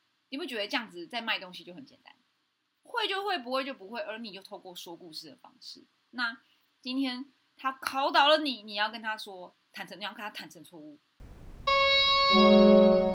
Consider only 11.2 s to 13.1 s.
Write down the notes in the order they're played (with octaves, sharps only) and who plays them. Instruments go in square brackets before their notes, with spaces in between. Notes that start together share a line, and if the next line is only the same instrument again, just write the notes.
[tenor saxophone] C#5
[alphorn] F#3 [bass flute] G#3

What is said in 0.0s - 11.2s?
你不觉得这样子在卖东西就很简单？会就会，不会就不会，而你就透过说故事的方式，那。今天他考倒了你，你要跟他说坦诚，你要跟他坦诚错误，